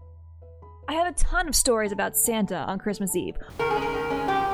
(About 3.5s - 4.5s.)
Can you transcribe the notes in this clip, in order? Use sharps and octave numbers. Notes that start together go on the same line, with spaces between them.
D#3 A#4
G#4
G#3 C#4
A#4
D#3
G#3 C#4
F3 G4